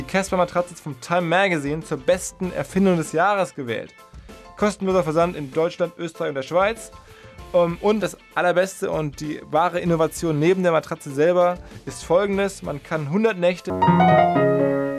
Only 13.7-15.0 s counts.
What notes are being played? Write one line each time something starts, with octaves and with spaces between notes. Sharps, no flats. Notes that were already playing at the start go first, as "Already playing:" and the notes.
Already playing: F#2
A#5
F3
F#5
F3 D#5
F5
C#3 D#5
C#4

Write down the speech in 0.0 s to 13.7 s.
Casper Matratze vom Time Magazine zur besten Erfindung des Jahres gewählt. Kostenloser Versand in Deutschland, Österreich und der Schweiz. Um, und das allerbeste und die wahre Innovation neben der Matratze selber ist folgendes: Man kann 100 Nächte